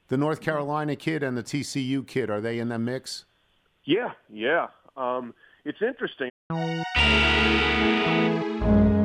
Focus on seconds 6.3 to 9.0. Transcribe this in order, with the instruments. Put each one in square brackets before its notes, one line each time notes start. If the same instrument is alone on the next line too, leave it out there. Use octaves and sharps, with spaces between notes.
[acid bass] E3 [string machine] F#5 A#5
[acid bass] D2 [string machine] A3 E4 G#4 [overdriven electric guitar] B3 A#4
[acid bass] E3
[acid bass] A1 [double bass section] F#2 G#3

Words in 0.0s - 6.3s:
The North Carolina kid and the TCU kid, are they in the mix? Yeah, yeah. Um, it's interesting.